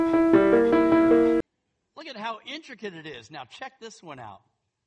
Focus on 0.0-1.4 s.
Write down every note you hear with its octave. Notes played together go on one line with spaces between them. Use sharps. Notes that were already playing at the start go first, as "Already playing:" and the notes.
Already playing: E4
E4
G3
A#3
E4
E4
A#3